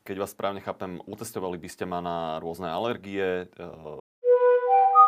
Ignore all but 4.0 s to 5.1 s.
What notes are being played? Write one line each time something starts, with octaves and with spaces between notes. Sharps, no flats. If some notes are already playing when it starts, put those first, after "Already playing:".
B4
G5
D#6